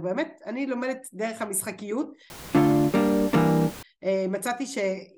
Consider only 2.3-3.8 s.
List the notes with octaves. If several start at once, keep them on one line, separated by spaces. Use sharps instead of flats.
D3 A3 D4 F4
G3 A#3 D4
E3 G3 A#3 D4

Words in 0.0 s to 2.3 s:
באמת, אני לומדת דרך המשחקיות.